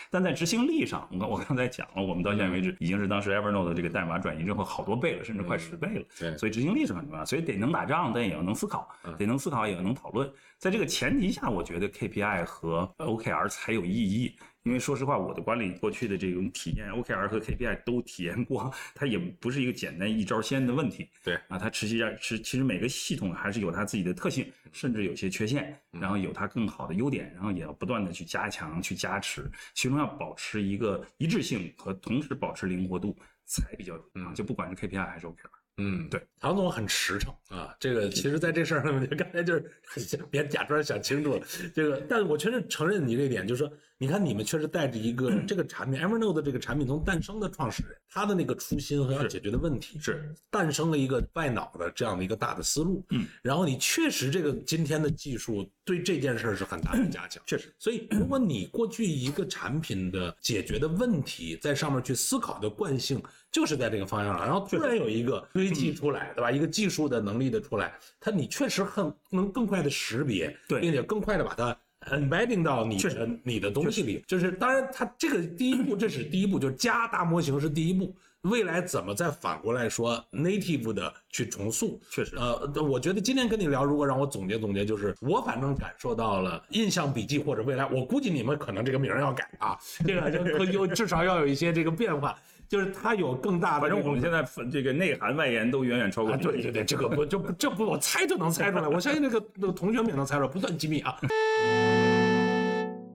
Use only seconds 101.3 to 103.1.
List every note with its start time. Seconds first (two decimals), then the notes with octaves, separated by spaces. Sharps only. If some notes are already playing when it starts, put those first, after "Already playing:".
Already playing: A4
101.57 A2 F#3 B3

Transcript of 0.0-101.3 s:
但在执行力上，我我刚才讲了，我们到现在为止已经是当时 Evernote 的这个代码转移之后好多倍了，甚至快十倍了。对，所以执行力是很重要，所以得能打仗，但也要能思考，得能思考，也要能。讨论，在这个前提下，我觉得 KPI 和 OKR 才有意义。因为说实话，我的管理过去的这种体验，OKR 和 KPI 都体验过，它也不是一个简单一招鲜的问题。对啊，它实际上是其实每个系统还是有它自己的特性，甚至有些缺陷，然后有它更好的优点，然后也要不断的去加强、去加持，其中要保持一个一致性和同时保持灵活度才比较啊，就不管是 KPI 还是 OKR。嗯，对，唐总很实诚啊。这个其实，在这事儿上面，刚才就是别假装想清楚了。这个，但我确实承认你这点，就是说，你看你们确实带着一个这个产品，Evernote 这个产品从诞生的创始人，他的那个初心和要解决的问题，是诞生了一个外脑的这样的一个大的思路。嗯，然后你确实这个今天的技术对这件事儿是很大的加强。确实，所以如果你过去一个产品的解决的问题，在上面去思考的惯性，就是在这个方向上，然后突然有一个。堆积出来，对吧？一个技术的能力的出来，它你确实很能更快的识别，对，并且更快的把它 embedding 到你的你的东西里。就是当然，它这个第一步，这是第一步，就是加大模型是第一步。未来怎么再反过来说 native 的去重塑？确实，呃，我觉得今天跟你聊，如果让我总结总结，就是我反正感受到了印象笔记或者未来，我估计你们可能这个名要改啊，这个 就有至少要有一些这个变化。就是它有更大的，反正我们现在这个内涵外延都远远超过。对对对，这个不就这不我猜就能猜出来，我相信那个那个同学们也能猜出来，不算机密啊。